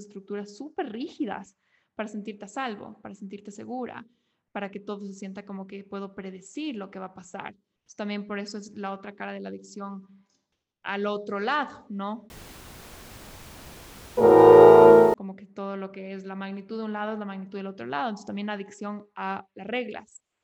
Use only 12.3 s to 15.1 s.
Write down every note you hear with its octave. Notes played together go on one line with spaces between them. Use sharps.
E2 A2 A3 F#4 G#4 A#4